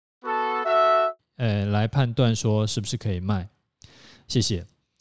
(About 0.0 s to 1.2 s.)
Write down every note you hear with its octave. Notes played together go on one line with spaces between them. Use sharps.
B3 F#4 A4
F#4 A4 E5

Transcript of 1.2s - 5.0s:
呃来判断说是不是可以卖？谢谢。